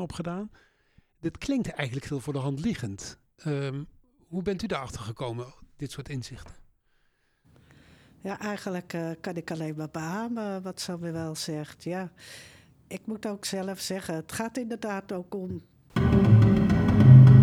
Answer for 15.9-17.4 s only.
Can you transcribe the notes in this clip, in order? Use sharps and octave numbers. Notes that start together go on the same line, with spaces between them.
D#1
G3
A2
G3
C4
E2
G#2
C3
G#1